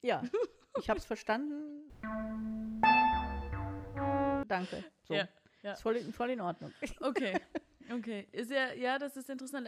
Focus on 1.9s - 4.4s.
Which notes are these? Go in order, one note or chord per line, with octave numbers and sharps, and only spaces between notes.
A3
B3 A5
C#2
G2
G2 C#4